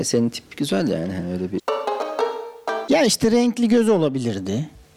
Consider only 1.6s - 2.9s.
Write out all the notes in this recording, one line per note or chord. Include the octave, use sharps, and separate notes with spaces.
A4 C#5 D5
G#4 C5
D#4 C#5 D#5
A4 A#4
A3 E4 G4